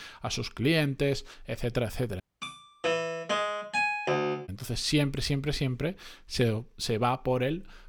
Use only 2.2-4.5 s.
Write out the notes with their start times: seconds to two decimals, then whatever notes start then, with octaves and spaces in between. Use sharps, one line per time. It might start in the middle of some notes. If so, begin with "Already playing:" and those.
2.42 D6
2.84 E3
3.30 G#3
3.74 G#5
4.08 D2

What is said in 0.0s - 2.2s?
a sus clientes, etcétera, etcétera.